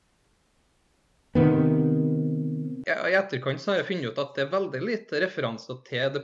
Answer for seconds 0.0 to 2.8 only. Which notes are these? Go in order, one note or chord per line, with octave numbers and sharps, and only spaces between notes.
C3 D#3 B3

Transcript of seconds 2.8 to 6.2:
I etterkant så har jeg funnet ut at det er veldig lite referanser til the